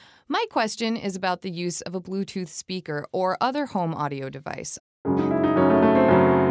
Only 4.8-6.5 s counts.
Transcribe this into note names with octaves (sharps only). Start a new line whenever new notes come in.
F#2 C#3 F#3 G#3
D#4
E4
D#4
F#2 C#3 F#3 C#4
A3
A3
C4
F#2 C#3 F#3